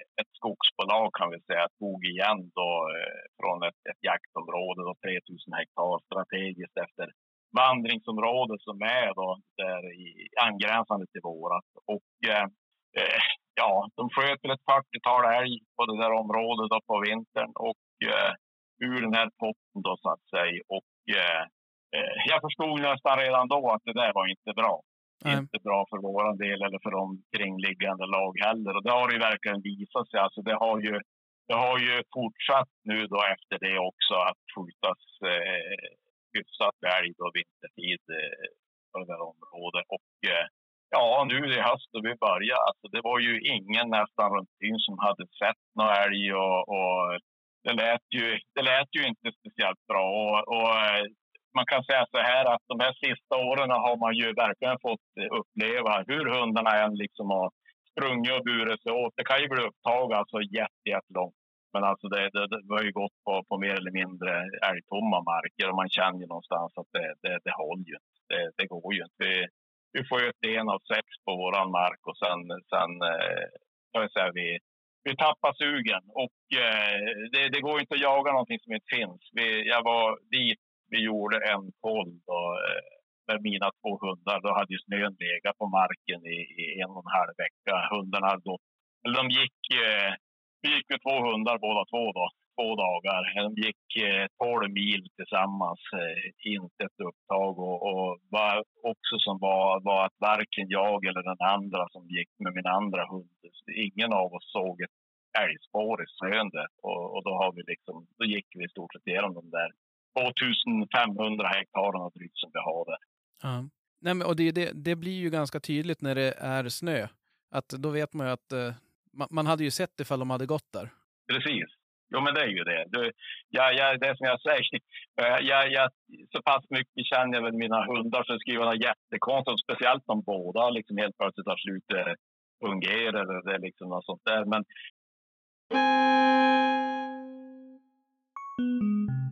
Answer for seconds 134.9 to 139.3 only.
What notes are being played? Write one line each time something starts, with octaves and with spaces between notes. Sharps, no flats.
C4 G#5
C#6
B3
G#3
C3